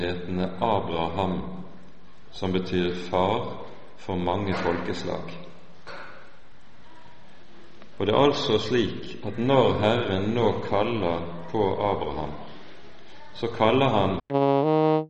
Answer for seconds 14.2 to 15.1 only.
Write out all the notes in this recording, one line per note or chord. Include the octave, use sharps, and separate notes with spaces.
C#3
D#3